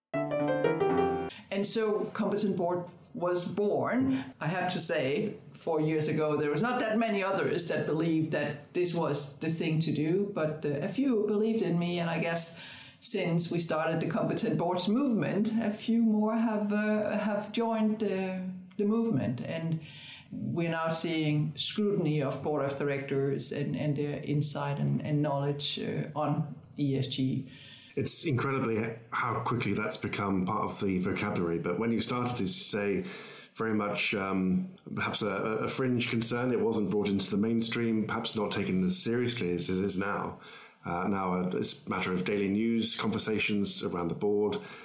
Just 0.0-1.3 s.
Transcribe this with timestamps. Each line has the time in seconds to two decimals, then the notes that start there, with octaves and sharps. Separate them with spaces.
0.14 D3 E5
0.31 D5
0.39 D3
0.48 C5
0.64 E3 A#4
0.80 G4
0.89 F2
0.98 G4